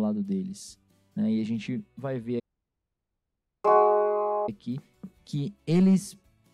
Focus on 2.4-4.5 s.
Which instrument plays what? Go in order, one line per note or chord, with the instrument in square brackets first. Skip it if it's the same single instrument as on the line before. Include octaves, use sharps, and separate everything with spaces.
[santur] G#3 F#4